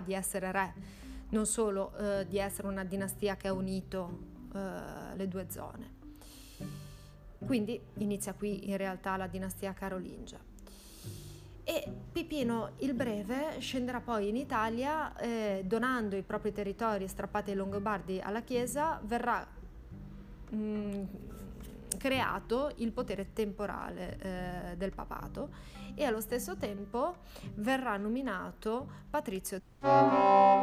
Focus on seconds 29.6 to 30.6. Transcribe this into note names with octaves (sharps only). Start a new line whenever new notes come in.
C3 C#4
G3 C4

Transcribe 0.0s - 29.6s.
di essere re, non solo eh, di essere una dinastia che ha unito eh, le due zone. Quindi inizia qui in realtà la dinastia carolingia e Pipino il Breve scenderà poi in Italia eh, donando i propri territori strappati ai Longobardi alla Chiesa, verrà mh, mm, creato il potere temporale eh, del papato e allo stesso tempo verrà nominato Patrizio